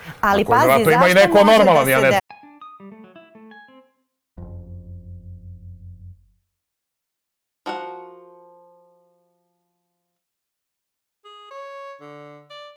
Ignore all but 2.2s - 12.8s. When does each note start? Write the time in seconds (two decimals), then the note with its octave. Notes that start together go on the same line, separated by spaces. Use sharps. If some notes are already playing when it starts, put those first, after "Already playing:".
2.31 G#5
2.43 D4
2.61 D#6
2.80 G3
2.92 A3
3.04 F#3
3.16 E4
3.35 A3
3.51 G#5
3.68 C4
4.38 F#1 F2
7.66 F3 F#4 A#4 F#5
11.24 G#4
11.50 C#5
12.01 D3
12.50 D5